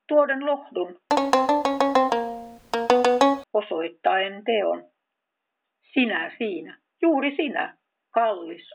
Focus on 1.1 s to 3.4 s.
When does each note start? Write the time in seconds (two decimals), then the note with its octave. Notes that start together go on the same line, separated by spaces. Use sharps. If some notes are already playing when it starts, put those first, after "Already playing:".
1.11 D4
1.17 C#4
1.33 C4
1.49 D4
1.65 C#4
1.80 C#4
1.95 C4
2.12 A#3
2.74 A#3
2.90 B3
3.05 B3
3.21 C#4